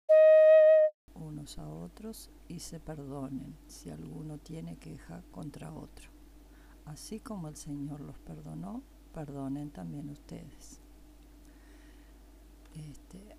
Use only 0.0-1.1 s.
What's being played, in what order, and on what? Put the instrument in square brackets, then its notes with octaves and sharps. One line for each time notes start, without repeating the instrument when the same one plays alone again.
[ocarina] D#5